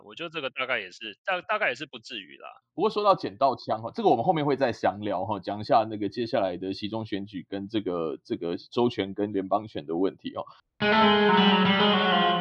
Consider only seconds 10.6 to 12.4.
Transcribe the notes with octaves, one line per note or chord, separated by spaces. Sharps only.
G#3
A3
G#3
F#3
G3
F#3
G3
G#3
F#3
F3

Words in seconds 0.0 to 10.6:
我觉得这个大概也是大大概也是不至于啦。不过说到捡到枪哈，这个我们后面会再详聊哈，讲一下那个接下来的期中选举跟这个这个州权跟联邦权的问题哦。